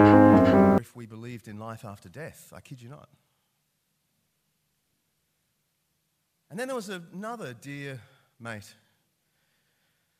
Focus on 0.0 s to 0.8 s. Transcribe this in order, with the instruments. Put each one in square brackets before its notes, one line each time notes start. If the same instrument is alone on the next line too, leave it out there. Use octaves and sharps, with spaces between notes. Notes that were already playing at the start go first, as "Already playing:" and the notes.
Already playing: [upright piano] G#2
C4
F#2
G3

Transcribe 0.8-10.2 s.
if we believed in life after death. I kid you not. And then there was another dear mate.